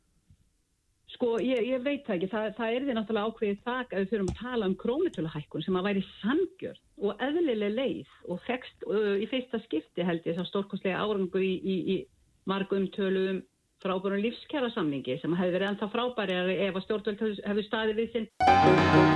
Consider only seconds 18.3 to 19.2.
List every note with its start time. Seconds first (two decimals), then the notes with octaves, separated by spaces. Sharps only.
18.40 F#5
18.47 F#2 G5
18.62 D#3 F#3
18.78 F#2
18.93 D#3 F#3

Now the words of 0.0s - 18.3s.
Sko, ég, ég veit ekki. Það, það er því náttúrulega ákveðið þak að við fyrir að tala um krónutöluhækkun sem að væri sangjörn og eðlileg leið og fekst uh, í feista skipti held ég þess að stórkostlega árangu í, í, í margum tölum frábærum lífskjara samningi sem hefði verið ennþá frábæri ef að stjórnvöld hefði staðið við sinn